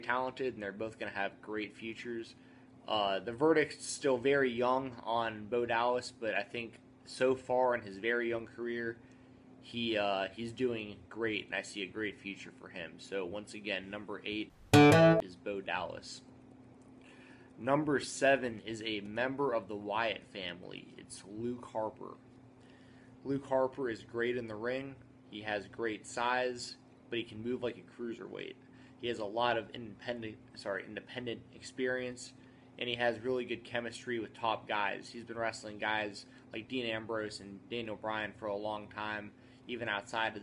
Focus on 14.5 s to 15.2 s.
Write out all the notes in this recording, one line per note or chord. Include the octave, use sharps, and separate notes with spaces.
D3
E3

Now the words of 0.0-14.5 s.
talented and they're both going to have great futures. Uh, the verdict's still very young on Bo Dallas, but I think so far in his very young career, he uh, he's doing great, and I see a great future for him. So once again, number eight